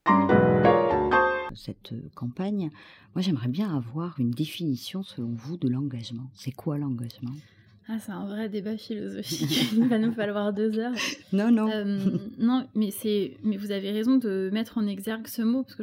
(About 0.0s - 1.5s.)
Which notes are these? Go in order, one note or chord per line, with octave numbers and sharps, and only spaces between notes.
G2 C#4 A#5 C6 D6 A#6
E1 B1 G#2 G#3 F#4 B4
F4 G#4 A#4 C#5 D5 F5
D2 A5
C5 A5 C#6 D#6 G6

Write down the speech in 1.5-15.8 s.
cette campagne. Moi, j'aimerais bien avoir une définition, selon vous, de l'engagement. C'est quoi l'engagement? Ah, c'est un vrai débat philosophique. Il va nous falloir deux heures. Non, non. non, mais c'est, mais vous avez raison de mettre en exergue ce mot parce que